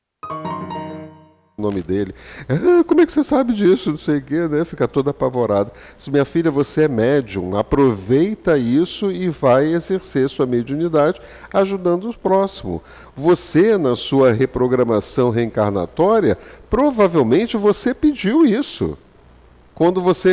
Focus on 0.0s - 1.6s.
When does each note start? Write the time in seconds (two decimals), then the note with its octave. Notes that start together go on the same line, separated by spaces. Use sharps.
0.23 D#6
0.30 D#3 C#6
0.45 F#2 A#5
0.50 C6
0.61 F#2
0.70 D#3 A#5
0.90 D#3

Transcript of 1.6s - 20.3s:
o nome dele. Ah, como é que você sabe disso? Não sei o quê, né? Fica toda apavorada. Se minha filha, você é médium, aproveita isso e vai exercer sua mediunidade ajudando o próximo. Você, na sua reprogramação reencarnatória, provavelmente você pediu isso. Quando você